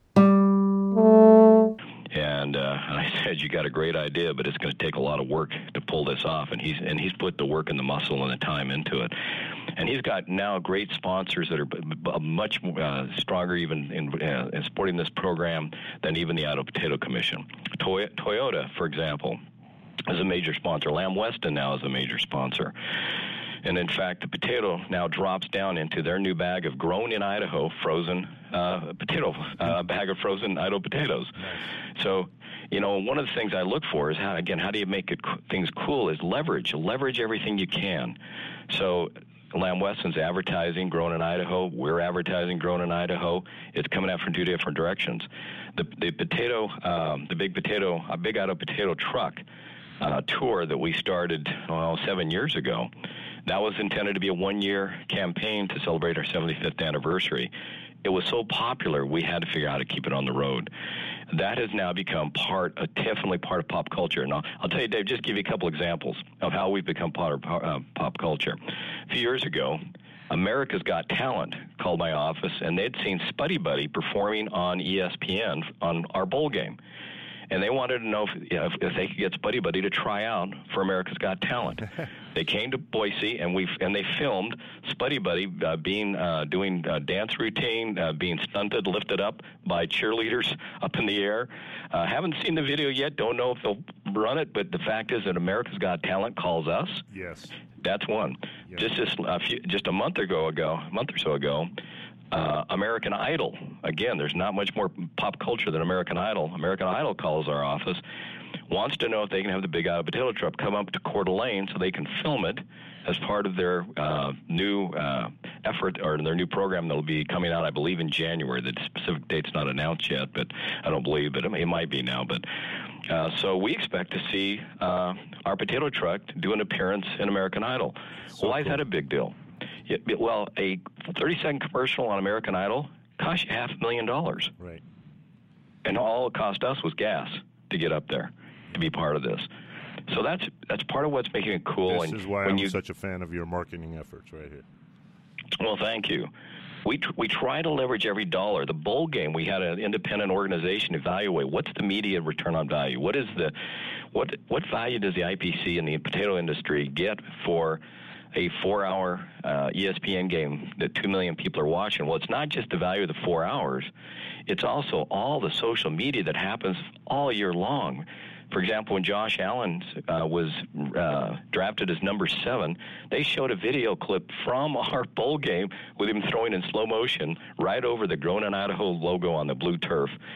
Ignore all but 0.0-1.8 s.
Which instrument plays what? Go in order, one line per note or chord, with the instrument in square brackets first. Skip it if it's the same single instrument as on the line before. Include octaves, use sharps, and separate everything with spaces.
[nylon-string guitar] G3
[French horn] A3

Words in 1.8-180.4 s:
And, uh, I said, "You got a great idea, but it's going to take a lot of work to pull this off." And he's and he's put the work and the muscle and the time into it. And he's got now great sponsors that are much uh, stronger, even in, uh, in supporting this program than even the Idaho Potato Commission. Toy- Toyota, for example, is a major sponsor. Lamb Weston now is a major sponsor. And in fact, the potato now drops down into their new bag of grown in Idaho frozen uh, potato, uh, bag of frozen Idaho potatoes. So, you know, one of the things I look for is how, again, how do you make it, things cool is leverage. Leverage everything you can. So, Lamb Weston's advertising grown in Idaho. We're advertising grown in Idaho. It's coming out from two different directions. The the potato, um, the big potato, a big Idaho potato truck uh, tour that we started well seven years ago that was intended to be a one year campaign to celebrate our 75th anniversary. It was so popular, we had to figure out how to keep it on the road. That has now become part, uh, definitely part of pop culture. Now, I'll tell you, Dave, just give you a couple examples of how we've become part of uh, pop culture. A few years ago, America's Got Talent called my office, and they'd seen Spuddy Buddy performing on ESPN on our bowl game and they wanted to know if, you know, if, if they could get Spuddy Buddy to try out for America's Got Talent. they came to Boise and we and they filmed Spuddy Buddy uh, being uh, doing a dance routine, uh, being stunted, lifted up by cheerleaders up in the air. Uh, haven't seen the video yet. Don't know if they'll run it, but the fact is that America's Got Talent calls us. Yes, that's one. Yes. Just just a few, just a month ago ago, a month or so ago uh, American Idol. Again, there's not much more pop culture than American Idol. American Idol calls our office, wants to know if they can have the Big Idaho Potato Truck come up to Coeur d'Alene so they can film it as part of their uh, new uh, effort or their new program that'll be coming out, I believe, in January. The specific date's not announced yet, but I don't believe it. It might be now, but. Uh, so we expect to see uh, our potato truck do an appearance in American Idol. So Why cool. is that a big deal? It, well, a 30 second commercial on American Idol cost you half a million dollars. Right. And all it cost us was gas to get up there to be part of this. So that's that's part of what's making it cool. This and is why I'm you, such a fan of your marketing efforts right here. Well, thank you. We, tr- we try to leverage every dollar. The bowl game, we had an independent organization evaluate what's the media return on value. What is the what what value does the IPC and the potato industry get for a four-hour uh, ESPN game that two million people are watching. Well, it's not just the value of the four hours; it's also all the social media that happens all year long. For example, when Josh Allen uh, was uh, drafted as number seven, they showed a video clip from our bowl game with him throwing in slow motion right over the Grown in Idaho logo on the blue turf.